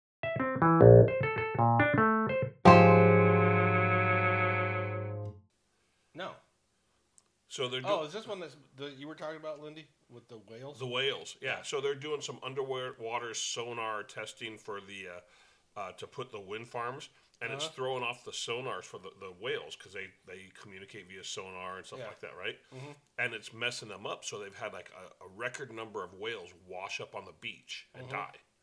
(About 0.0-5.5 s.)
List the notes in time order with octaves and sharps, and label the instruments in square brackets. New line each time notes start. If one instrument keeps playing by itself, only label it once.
[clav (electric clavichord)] E5
C4
E3
A#1
C5
A4
A4
A#2
D4
A3
C5
[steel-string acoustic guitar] G#2 G#3 [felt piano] F3 [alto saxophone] F#3 [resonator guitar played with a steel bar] G4 C5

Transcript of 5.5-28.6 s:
No. So they're Oh, doing is this one that's the you were talking about, Lindy, with the whales? the whales. Yeah, so they're doing some underwater sonar testing for the uh, uh, to put the wind farms, and it's Uh-huh. throwing off the sonars for the, the whales because they they communicate via sonar and stuff Yeah. like that, right? And it's messing them up. So they've had like a, a record number of whales wash up on the beach and die.